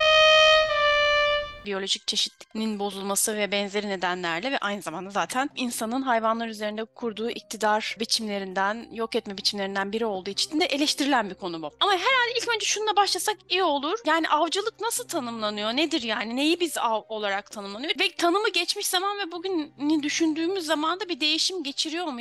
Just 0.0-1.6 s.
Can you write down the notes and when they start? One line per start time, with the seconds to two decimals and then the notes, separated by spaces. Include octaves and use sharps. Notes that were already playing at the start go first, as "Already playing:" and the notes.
Already playing: D#5
0.69 D5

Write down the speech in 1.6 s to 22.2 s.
Biyolojik çeşitliliğin bozulması ve benzeri nedenlerle ve aynı zamanda zaten insanın hayvanlar üzerinde kurduğu iktidar biçimlerinden, yok etme biçimlerinden biri olduğu için de eleştirilen bir konu bu. Ama herhalde ilk önce şununla başlasak iyi olur. Yani avcılık nasıl tanımlanıyor? Nedir yani? Neyi biz av olarak tanımlanıyor? Ve tanımı geçmiş zaman ve bugünü düşündüğümüz zaman da bir değişim geçiriyor mu?